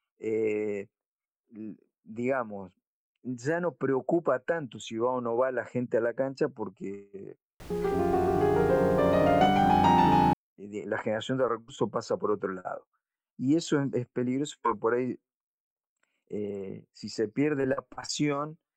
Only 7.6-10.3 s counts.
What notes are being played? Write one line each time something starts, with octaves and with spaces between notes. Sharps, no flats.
F3 G#4
G4
F#2
F4
F#2 F#4
G4
D3
G#4
F3 A#4
C5
F#2
F#2 D5
D#5
D3
F5
G3 F#5
G5
F2
G#5
F2 A#5
A5
D3
G#5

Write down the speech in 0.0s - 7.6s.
eh, digamos, ya no preocupa tanto si va o no va la gente a la cancha porque